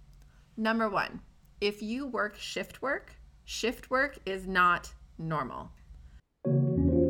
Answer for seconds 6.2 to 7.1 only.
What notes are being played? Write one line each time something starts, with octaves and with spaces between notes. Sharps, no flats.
C#3 E3 A#3 F#4 C#5
E2 E3 C#4
F4 F#4 C5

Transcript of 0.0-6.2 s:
Number one, if you work shift work, shift work is not normal.